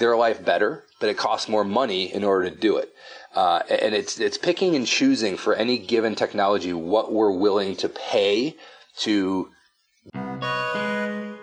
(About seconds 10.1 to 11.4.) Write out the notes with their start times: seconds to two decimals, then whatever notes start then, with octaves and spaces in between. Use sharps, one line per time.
10.15 C2 B3
10.42 B4 C#5 D#5
10.75 G#3